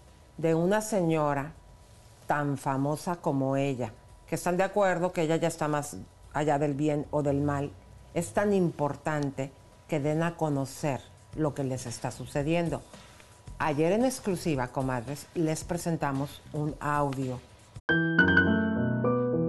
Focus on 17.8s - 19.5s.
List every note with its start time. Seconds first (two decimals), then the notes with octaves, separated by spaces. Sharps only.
17.89 E3 G6
18.18 F#2 F#6
18.28 G6
18.37 F#6
18.47 A3
18.76 B2
19.04 B3 D6
19.33 E3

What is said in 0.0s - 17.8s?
de una señora tan famosa como ella, que están de acuerdo que ella ya está más allá del bien o del mal, es tan importante que den a conocer lo que les está sucediendo. Ayer en exclusiva, comadres, les presentamos un audio